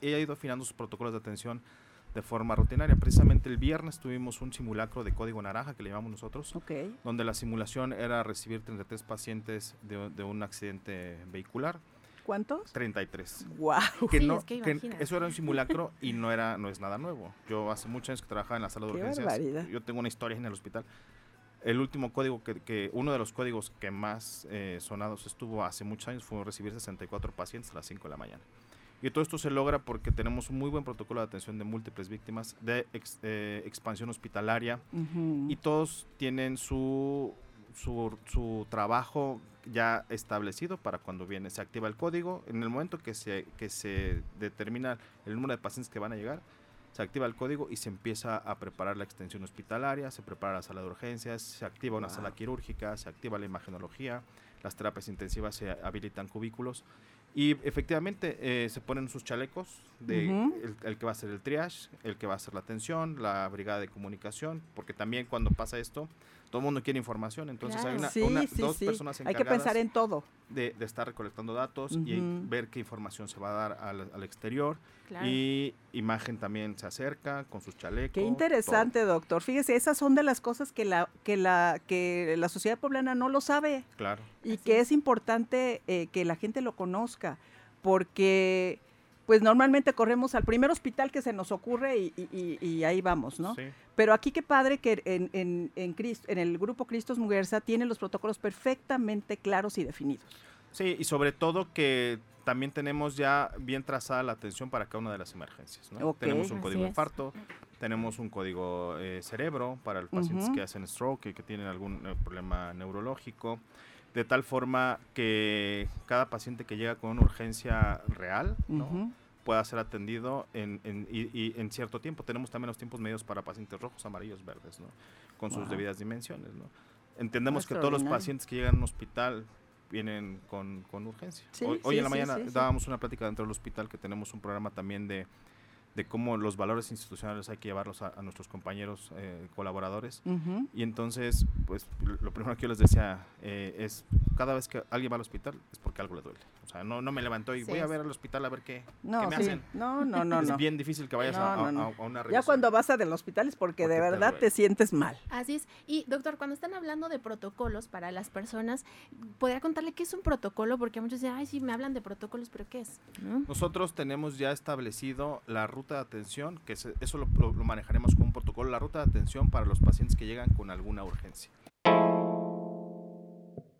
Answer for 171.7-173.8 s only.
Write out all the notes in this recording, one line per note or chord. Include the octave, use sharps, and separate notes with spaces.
F3 G#3 A3 E4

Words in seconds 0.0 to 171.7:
y ha ido afinando sus protocolos de atención de forma rutinaria. Precisamente el viernes tuvimos un simulacro de código naranja que le llamamos nosotros, Ok. donde la simulación era recibir 33 pacientes de, de un accidente vehicular, ¿Cuántos? 33. ¡Wow! Que Sí, no, es que que eso era un simulacro y no era no es nada nuevo. Yo hace muchos años que trabajaba en la sala de Qué urgencias. barbaridad. Yo tengo una historia en el hospital. El último código que, que uno de los códigos que más eh, sonados estuvo hace muchos años fue recibir 64 pacientes a las 5 de la mañana. Y todo esto se logra porque tenemos un muy buen protocolo de atención de múltiples víctimas, de ex- eh, expansión hospitalaria, y todos tienen su, su, su trabajo ya establecido para cuando viene, se activa el código, en el momento que se, que se determina el número de pacientes que van a llegar, se activa el código y se empieza a preparar la extensión hospitalaria, se prepara la sala de urgencias, se activa una Wow. sala quirúrgica, se activa la imagenología, las terapias intensivas se habilitan cubículos y efectivamente eh, se ponen sus chalecos de el, el que va a hacer el triage, el que va a hacer la atención, la brigada de comunicación, porque también cuando pasa esto, todo el mundo quiere información, entonces hay una, sí, una- sí, dos sí. personas Hay que encargadas pensar en todo. de, de estar recolectando datos y ver qué información se va a dar al, al exterior Claro. y imagen también se acerca con sus chalecos. Qué interesante, doctor. Fíjese, esas son de las cosas que la que la que la sociedad poblana no lo sabe claro. y Así que es. es importante eh, que la gente lo conozca, porque pues normalmente corremos al primer hospital que se nos ocurre y, y- y- y ahí vamos, ¿no? Sí. Pero aquí qué padre que en, en, en, en el grupo Cristos Muguerza tienen los protocolos perfectamente claros y definidos. Sí, y sobre todo que también tenemos ya bien trazada la atención para cada una de las emergencias. ¿no? Tenemos un código es. infarto, tenemos un código eh, cerebro para los pacientes que hacen stroke y que tienen algún eh, problema neurológico, de tal forma que cada paciente que llega con una urgencia real ¿no? Pueda ser atendido en, en- y, y en cierto tiempo. Tenemos también los tiempos medios para pacientes rojos, amarillos, verdes, ¿no? con sus debidas dimensiones. ¿no? Entendemos que todos los pacientes que llegan a un hospital vienen con, con urgencia. Sí, hoy en la sí, mañana dábamos una plática dentro del hospital que tenemos un programa también de, de cómo los valores institucionales hay que llevarlos a, a nuestros compañeros eh, colaboradores. Ujú. Y entonces, pues lo lo primero que yo les decía eh, es, cada vez que alguien va al hospital es porque algo le duele. O sea, no, no me levanto y Sí voy a ver al hospital a ver qué, No, qué me sí. hacen. no, no, no, es no. bien difícil que vayas No, a, a- no, no. a una Ya cuando vas a del hospital es porque, de Porque verdad te sientes mal. Así es. Y doctor, cuando están hablando de protocolos para las personas, ¿podría contarle qué es un protocolo? Porque muchos dicen, ay, sí, me hablan de protocolos, pero ¿qué es? ¿No? Nosotros tenemos ya establecido la ruta de atención, que se- eso lo, lo- lo manejaremos como un protocolo, la ruta de atención para los pacientes que llegan con alguna urgencia.